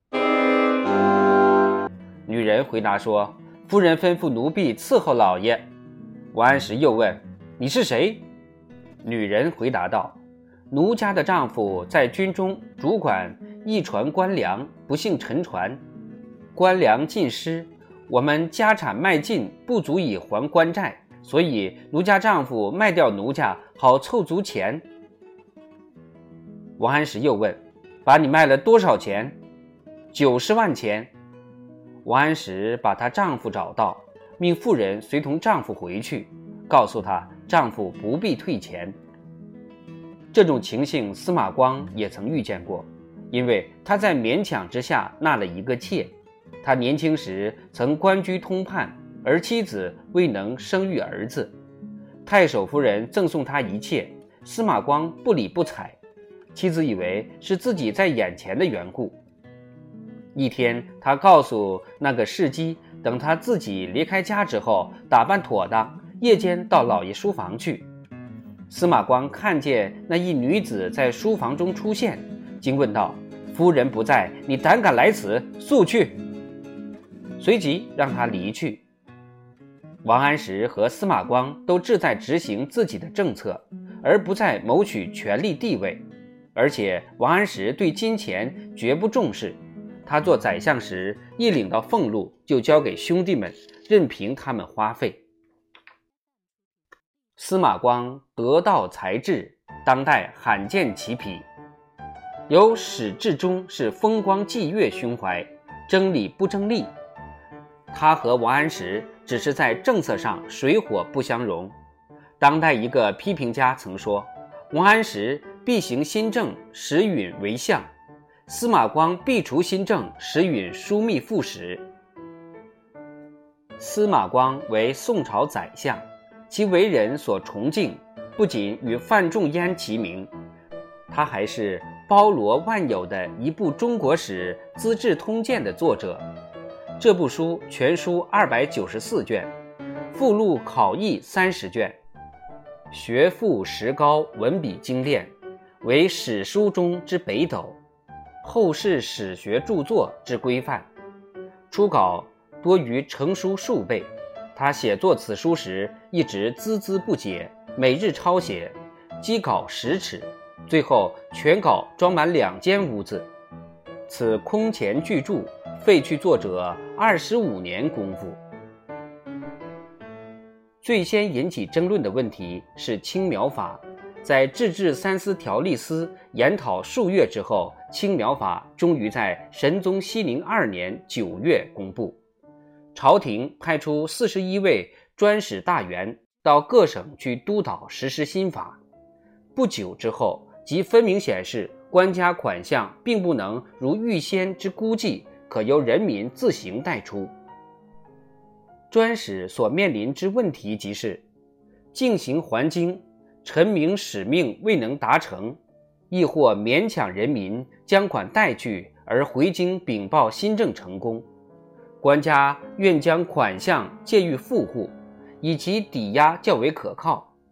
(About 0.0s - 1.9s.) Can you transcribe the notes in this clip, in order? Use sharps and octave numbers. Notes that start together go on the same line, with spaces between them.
C4 D#4 G#4 B4 D5
G2 B3 F4 E5 G5